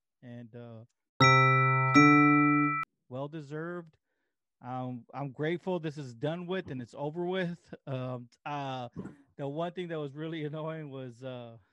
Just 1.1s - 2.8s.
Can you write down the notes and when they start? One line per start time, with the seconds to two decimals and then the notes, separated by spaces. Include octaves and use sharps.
1.20 C3 E6 B6 D7
1.95 D3 E6 B6 D7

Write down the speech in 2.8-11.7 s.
well deserved. Um, I'm grateful this is done with and it's over with. Um, uh, the one thing that was really annoying was uh,